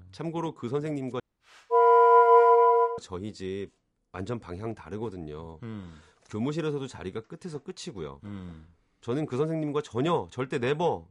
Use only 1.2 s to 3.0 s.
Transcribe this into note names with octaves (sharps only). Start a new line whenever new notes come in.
A#4 F5 B5